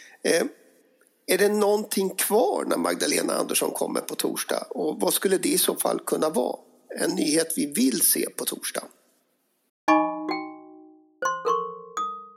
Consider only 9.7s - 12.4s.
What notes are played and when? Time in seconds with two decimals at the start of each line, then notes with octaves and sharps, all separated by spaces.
9.88 D#4 D#5 G#5 B5 C#6 D6
10.29 F#4 G5
11.22 C5 C6
11.45 A4 A#4 C6 C#6
11.97 D#6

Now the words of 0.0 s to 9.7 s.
Eh, är det någonting kvar när Magdalena Andersson kommer på torsdag? Och vad skulle det i så fall kunna vara? En nyhet vi vill se på torsdag.